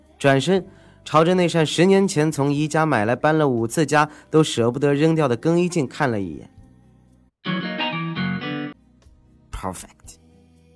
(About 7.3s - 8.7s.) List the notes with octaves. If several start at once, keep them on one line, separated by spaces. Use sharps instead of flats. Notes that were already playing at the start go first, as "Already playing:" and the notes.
D2 D#3 E3 F#3 C#4
F#3 A#3 D#4
B3 D#4 C5 D#5 G#5 A#5
E3
F#2 C#3 F#3 A#3
D3 B3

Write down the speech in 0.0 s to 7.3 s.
转身。朝着那扇十年前从宜家买来搬了五次家都舍不得扔掉的更衣镜看了一眼